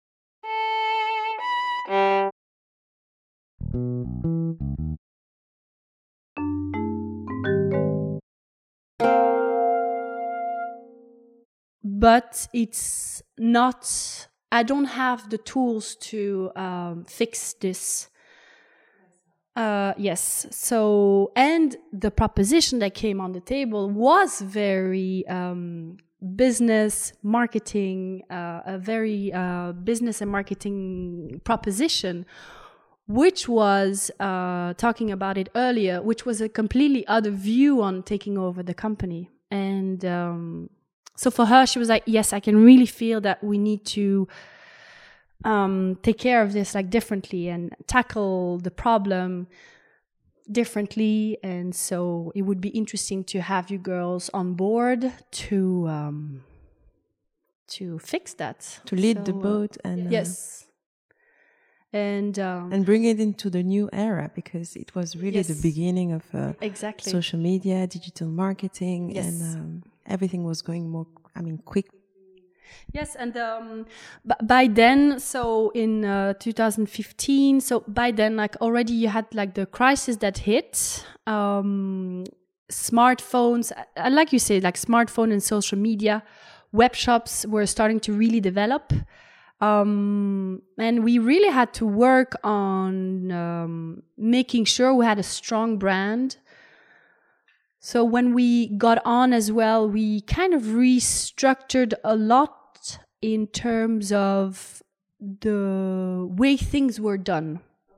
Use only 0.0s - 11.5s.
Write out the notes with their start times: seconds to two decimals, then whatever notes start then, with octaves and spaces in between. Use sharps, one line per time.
0.48 A4
1.41 B5
1.88 G3
3.61 D#1
3.74 B2
4.04 B1
4.24 E3
4.60 C#2
4.78 D#2
6.37 F#2 D4
6.74 A3 E4 G#4
7.27 G#2 C4
7.44 D#3 G3 G4 A6
7.71 D#3 G#3 C4 B4 C#5
9.00 A#3 C4 F5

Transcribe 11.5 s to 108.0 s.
but it's not, I don't have the tools to um, fix this. Uh, yes. So, and the proposition that came on the table was very um, business marketing, uh, a very uh, business and marketing proposition, which was uh, talking about it earlier, which was a completely other view on taking over the company. And um, so for her, she was like, "Yes, I can really feel that we need to." um, take care of this like differently and tackle the problem differently. And so it would be interesting to have you girls on board to um, to fix that, To lead the So, uh, boat and uh, yes, and um, and bring it into the new era because it was really the beginning of uh, exactly social media, digital marketing, Yes. and um, everything was going more. I mean, quick. Yes, and um, by then, so in uh, 2015, so by then, like already you had like the crisis that hit. Um, smartphones, like you say, like smartphone and social media, web shops were starting to really develop. Um, and we really had to work on um, making sure we had a strong brand. So when we got on as well, we kind of restructured a lot in terms of the way things were done.